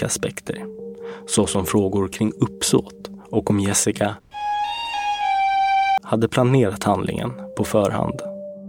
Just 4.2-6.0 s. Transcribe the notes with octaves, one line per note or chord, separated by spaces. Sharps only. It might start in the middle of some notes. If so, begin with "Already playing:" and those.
G#5
A#5
G#5
G5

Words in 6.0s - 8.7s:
hade planerat handlingen på förhand.